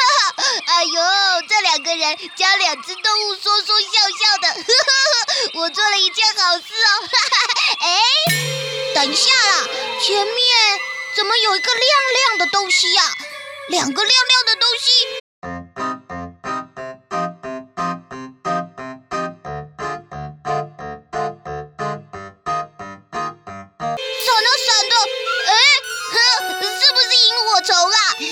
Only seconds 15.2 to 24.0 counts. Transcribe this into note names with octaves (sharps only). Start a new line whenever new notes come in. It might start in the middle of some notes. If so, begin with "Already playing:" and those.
F2
C3 G3 C4 D#4
F2
C3 G3 C4 D#4
C3
F3 C4 D#4 G4
C3
F3 C4 D#4 G4
C3
F3 C4 D#4 G4
C3
F3 C4 D#4 G4
D2
D3 G#3 D4 F4
D2
D3 G#3 D4 F4
D2
D3 G#3 D4 F4
D2
D3 G#3 D4 F4
G2
D#3 A#3 F4 G#4
G2
D#3 A#3 F4 G#4
G2
D#3 A#3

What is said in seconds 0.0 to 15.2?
哈，哎呦，这两个人将两只动物说说笑笑的，呵呵呵，我做了一件好事哦！哈哈，哎，等一下啦，前面怎么有一个亮亮的东西呀、两个亮亮的东西